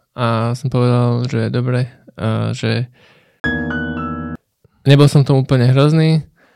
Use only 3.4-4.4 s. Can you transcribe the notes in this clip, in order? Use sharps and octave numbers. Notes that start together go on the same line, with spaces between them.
E2 D#3 A#3 G#6
F#6
E6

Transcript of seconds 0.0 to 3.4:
a som povedal, že dobre, uh, že